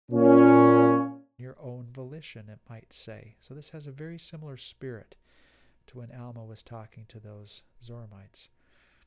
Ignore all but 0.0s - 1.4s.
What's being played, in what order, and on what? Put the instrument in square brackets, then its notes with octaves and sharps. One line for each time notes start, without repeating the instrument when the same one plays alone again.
[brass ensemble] A#2 C#4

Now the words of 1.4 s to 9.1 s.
your own volition, it might say. So this has a very similar spirit to when Alma was talking to those Zoramites.